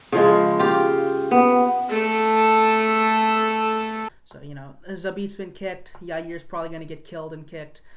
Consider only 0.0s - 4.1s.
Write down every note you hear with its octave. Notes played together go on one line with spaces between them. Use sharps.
C#3 F3 G#3
F4 G4
B3
A3 A4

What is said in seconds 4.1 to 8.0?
So you know, Zabit's been kicked. Yair's probably going to get killed and kicked.